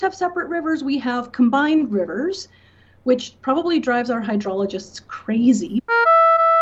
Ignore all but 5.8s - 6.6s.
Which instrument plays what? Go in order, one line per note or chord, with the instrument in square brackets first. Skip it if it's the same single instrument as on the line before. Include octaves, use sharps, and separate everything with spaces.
[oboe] A#4
E5
E5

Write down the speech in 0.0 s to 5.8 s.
have separate rivers, we have combined rivers, which probably drives our hydrologists crazy